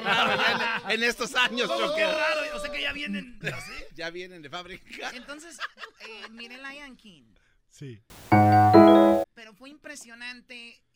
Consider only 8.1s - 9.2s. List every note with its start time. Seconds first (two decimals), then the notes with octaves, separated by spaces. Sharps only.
8.32 G#2 F#5
8.52 F#5
8.74 G#3 E4 G#4 E5
8.88 B4
8.95 C#5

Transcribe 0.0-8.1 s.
raro ya en, en estos años, ¿Cómo Choco. que raro? Yo sé que ya vienen. Ya vienen de fábrica. Entonces, eh, miré Lion King. Sí.